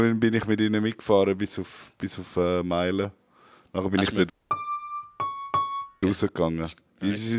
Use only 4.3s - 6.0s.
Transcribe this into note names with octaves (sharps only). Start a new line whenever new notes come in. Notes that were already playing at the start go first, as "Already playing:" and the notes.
D6
C#6
C#6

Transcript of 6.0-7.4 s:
okay. rausgegangen. Sie, sie